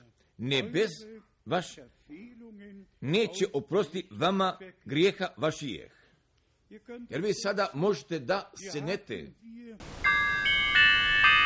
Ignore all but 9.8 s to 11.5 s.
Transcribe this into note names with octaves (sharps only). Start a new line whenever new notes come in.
D6 G6 G#6 C7
C#7 F#7 G7
F#6 A6 A#6 E7 F#7
D6 D#6 G6 C7 D#7 F#7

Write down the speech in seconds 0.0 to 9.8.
nebes vaš neće oprosti vama grijeha vašijeh. Jer vi sada možete da se